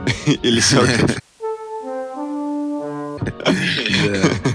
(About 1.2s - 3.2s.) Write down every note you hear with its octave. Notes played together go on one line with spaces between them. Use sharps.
A4
C4
D4
D3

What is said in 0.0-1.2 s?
или сервис?